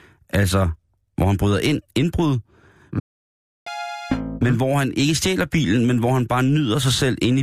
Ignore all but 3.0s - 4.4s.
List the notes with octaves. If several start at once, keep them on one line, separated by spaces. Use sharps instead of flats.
F5 G#5 F6
A1 C4